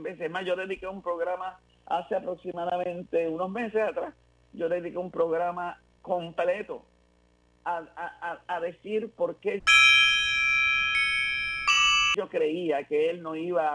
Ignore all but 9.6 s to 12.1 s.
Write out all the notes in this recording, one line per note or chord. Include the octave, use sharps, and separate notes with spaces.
E6 G#6 D7 D#7 G7
C#7
D6 E7 F#7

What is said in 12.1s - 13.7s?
yo creía que él no iba